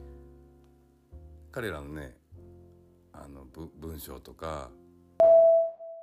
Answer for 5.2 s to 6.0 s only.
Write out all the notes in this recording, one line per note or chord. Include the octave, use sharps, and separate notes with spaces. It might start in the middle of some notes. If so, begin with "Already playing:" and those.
Already playing: E5